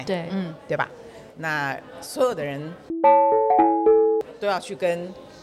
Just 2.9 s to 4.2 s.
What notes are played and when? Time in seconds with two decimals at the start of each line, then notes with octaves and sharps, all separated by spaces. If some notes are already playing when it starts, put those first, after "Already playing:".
Already playing: E4
3.04 C#5 A5
3.32 A4
3.50 F#5
3.59 E4 G#5
3.86 A4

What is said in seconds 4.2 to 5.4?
都要去跟，